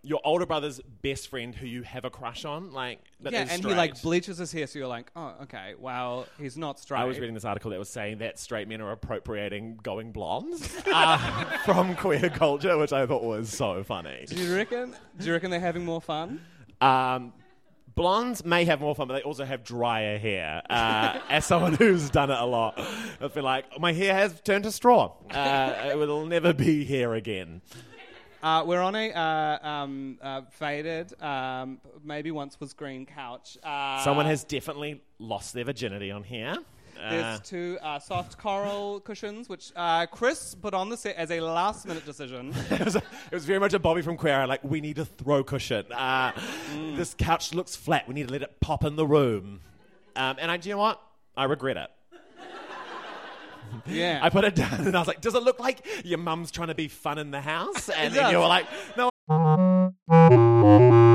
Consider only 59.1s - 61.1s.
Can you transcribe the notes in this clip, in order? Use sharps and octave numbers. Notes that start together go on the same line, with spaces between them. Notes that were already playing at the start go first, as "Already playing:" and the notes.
D#3
E3
D#3
F#3
E3
B2
A#2
G#2
B2
A#2